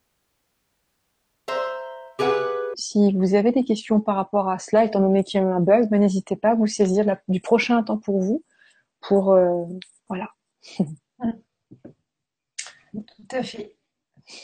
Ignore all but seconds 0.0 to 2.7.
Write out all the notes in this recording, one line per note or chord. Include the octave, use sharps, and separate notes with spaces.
C5 E5 A#5
G4 G#4 B4 E5 F#5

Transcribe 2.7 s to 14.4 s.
Si vous avez des questions par rapport à cela, étant donné qu'il y a eu un bug, ben, n'hésitez pas à vous saisir du prochain temps pour vous. Pour euh, voilà. Tout à fait.